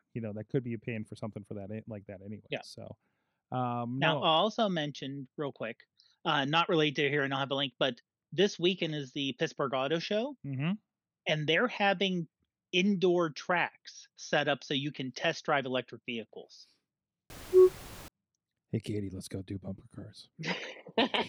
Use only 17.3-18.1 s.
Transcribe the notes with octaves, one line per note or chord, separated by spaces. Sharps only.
F#4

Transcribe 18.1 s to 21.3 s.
hey Katie, let's go do bumper cars.